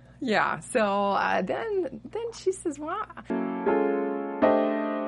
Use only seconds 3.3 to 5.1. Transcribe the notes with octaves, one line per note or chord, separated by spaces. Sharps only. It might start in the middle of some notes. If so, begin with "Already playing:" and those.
Already playing: F#3 A#3 C#4 E4 A4
G#3 C#4 F4 A4
A3 D4 G4 C5 D#5